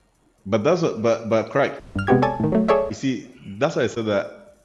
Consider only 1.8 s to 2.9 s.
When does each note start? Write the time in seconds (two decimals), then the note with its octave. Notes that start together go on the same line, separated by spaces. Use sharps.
1.96 G2 F6
2.07 C3 G#3 B3 F#4 G4 G#6
2.22 A4 C#5 D5 G#5 A5
2.40 A2 D#3
2.52 F#3 A3
2.68 G#4 A4 C#5 D5 E5